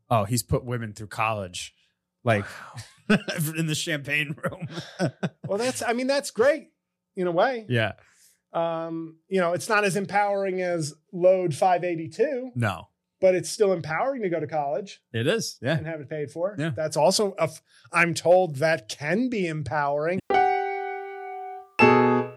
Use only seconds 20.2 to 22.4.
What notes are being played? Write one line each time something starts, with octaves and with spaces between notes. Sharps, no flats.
G4 F#5
B2 G#4 A4 E7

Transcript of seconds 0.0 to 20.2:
Oh, he's put women through college, like in the champagne room. Well, that's I mean, that's great in a way. yeah. Um, you know, it's not as empowering as load 582, No, but it's still empowering to go to college. it is. Yeah. and have it paid for. Yeah. That's also, a f- I'm told that can be empowering.